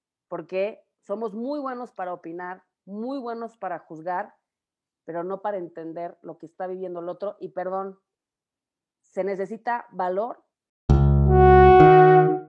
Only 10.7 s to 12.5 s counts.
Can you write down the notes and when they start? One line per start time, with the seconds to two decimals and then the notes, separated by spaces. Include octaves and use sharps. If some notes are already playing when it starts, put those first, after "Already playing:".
10.90 C#2
11.28 F#4
11.80 D#3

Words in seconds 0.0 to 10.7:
porque somos muy buenos para opinar, muy buenos para juzgar, pero no para entender lo que está viviendo el otro. Y perdón, se necesita valor